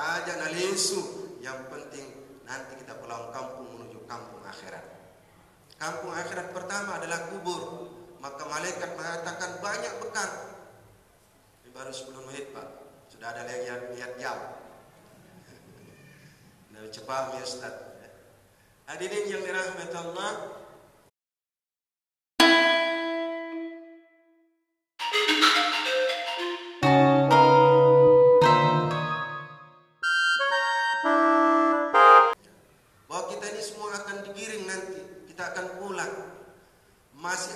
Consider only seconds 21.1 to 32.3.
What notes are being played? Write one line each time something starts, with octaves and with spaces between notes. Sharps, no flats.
E4
A#5
G#4
D#4
E6
F5
A#5
C5
F5
A#5
F4
C#3 C#4 D#4 F#4 D#5 A5
A#4 B4 D#5 F5
A#2 D3 D#3 D#4 C5 E5
C#5 D#6
F6 G6
C#5
A#5 G6
D4 E4
G#4 A#4 C5 F5 G5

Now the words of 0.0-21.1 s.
aja nalesu yang penting nanti kita pulang kampung menuju kampung akhirat. Kampung akhirat pertama adalah kubur. Maka malaikat mengatakan banyak bekal. Ini baru 10 menit Pak. Sudah ada yang lihat jam. Nah, cepat ya Ustaz. Hadirin yang dirahmati Allah,